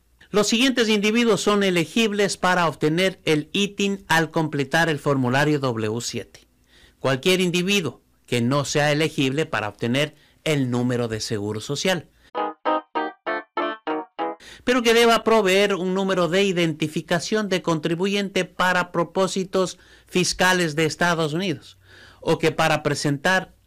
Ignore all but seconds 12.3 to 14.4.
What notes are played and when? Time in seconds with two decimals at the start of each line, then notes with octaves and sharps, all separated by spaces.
12.35 D#3 G#3 B3
12.65 B2 G#3 C4 D#4
12.95 F#3 A#3 D#4 G4
13.27 D3 F3 A3 D4
13.57 A3 D4 F4 A4
13.87 D#3 F#3 A#3
14.19 C#3 E3 G#3